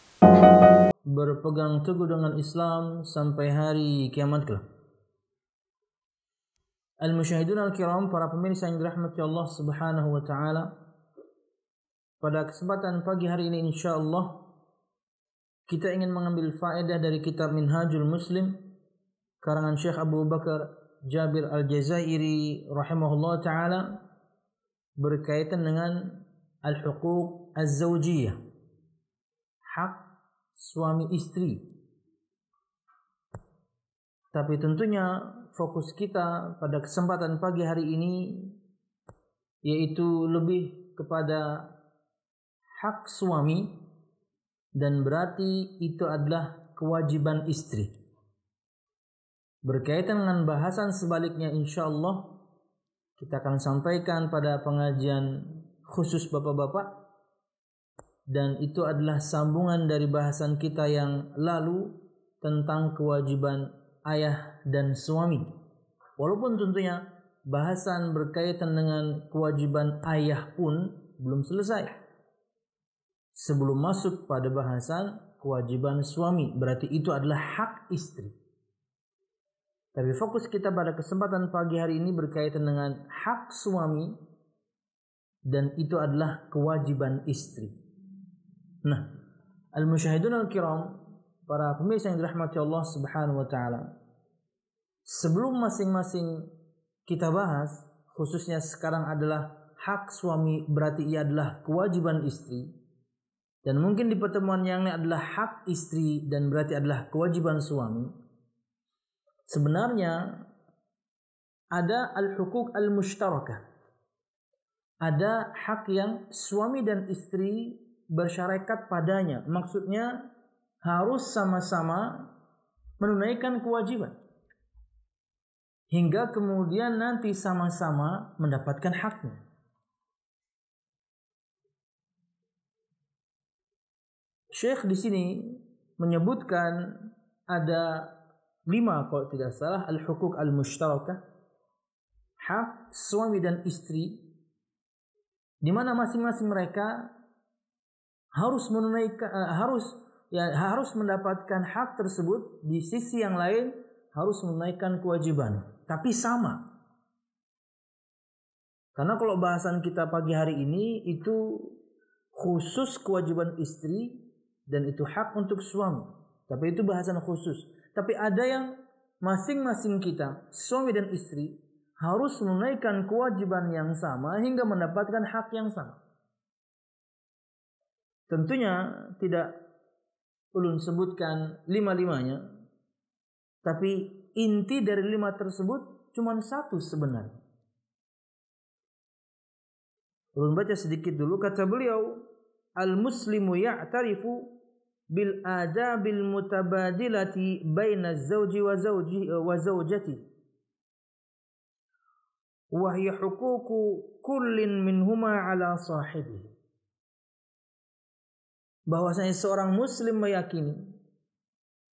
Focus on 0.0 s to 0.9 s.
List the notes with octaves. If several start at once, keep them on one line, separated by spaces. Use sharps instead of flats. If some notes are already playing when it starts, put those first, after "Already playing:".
F#2 F3 G#3 D#5 F#5
D#5 F#5
D#5 F#5